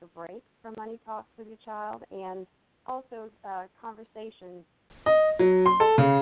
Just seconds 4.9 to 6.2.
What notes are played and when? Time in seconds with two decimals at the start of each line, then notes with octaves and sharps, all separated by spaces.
5.06 D#5
5.39 F#3
5.66 C6
5.80 A4
5.98 C#3